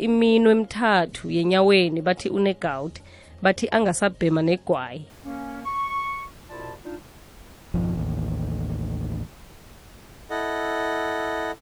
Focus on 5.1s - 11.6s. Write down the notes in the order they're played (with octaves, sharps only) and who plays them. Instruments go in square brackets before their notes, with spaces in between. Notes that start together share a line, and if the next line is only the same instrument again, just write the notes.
[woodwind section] A#3 C#4
C#6
C2 B2 E4 F4 D5 A5
D4 D#4 F4
[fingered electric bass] G#1 F2 B2 F3
A1 D#2
[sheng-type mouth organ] E4 A4 D#5 F#5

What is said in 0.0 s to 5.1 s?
imino emithathu yenyaweni bathi unegout bathi angasabhema negwayi.